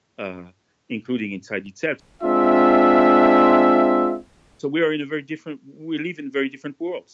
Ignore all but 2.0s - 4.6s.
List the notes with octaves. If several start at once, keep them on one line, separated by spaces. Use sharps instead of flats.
G#3 C4 D4 F4 E5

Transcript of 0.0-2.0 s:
uh, including inside itself.